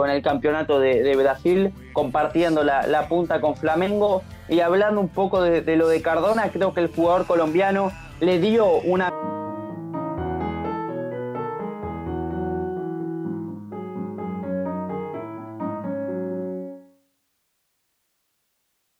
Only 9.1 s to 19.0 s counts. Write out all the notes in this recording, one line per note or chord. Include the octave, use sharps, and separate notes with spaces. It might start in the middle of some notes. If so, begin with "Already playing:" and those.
Already playing: D#3 D#4
G#2
A2
E3
C#3 D#4
E2 F#4
G#3 G#4
E3 A4
B2 C#5
B2 B4
D#3 A4
G#3 G#4
E2 G#4
E2 F#4
F#3 F#4
F#3
E3
E3
G#2
G#2
F#3 G#4
G#2
F#2 G#4
F#2 C#4
F#2 D#4
D#3 G#4
A2 E4
A2
G#2 D#4
G#2 C#4
F#3
F#3